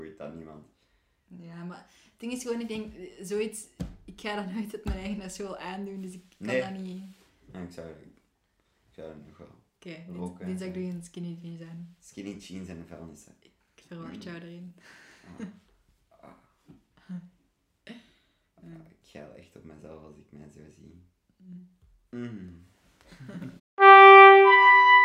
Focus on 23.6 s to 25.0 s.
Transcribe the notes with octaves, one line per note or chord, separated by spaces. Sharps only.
G4
B5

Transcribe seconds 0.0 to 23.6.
boeit dat niemand. Ja, maar het ding is gewoon, ik denk, zoiets... Ik ga dat nooit uit mijn eigen school aandoen, dus ik kan Nee. dat niet... En ik zou, ik zou dat nog wel. Oké, Roken. dinsdag doe je een skinny jeans aan. Skinny jeans en een vuilnis. Ik verwacht jou erin. Ah. Ah, ik ga echt op mezelf als ik mij zo zie. Mm.